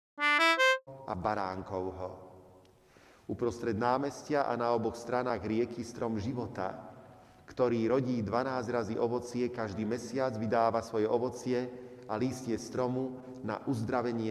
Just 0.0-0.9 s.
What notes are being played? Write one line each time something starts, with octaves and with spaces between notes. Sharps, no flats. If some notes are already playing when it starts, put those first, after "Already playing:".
D4
E4
C5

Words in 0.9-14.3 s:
a Baránkovho. Uprostred námestia a na oboch stranách rieky strom života, ktorý rodí 12 razy ovocie, každý mesiac vydáva svoje ovocie a lístie stromu na uzdravenie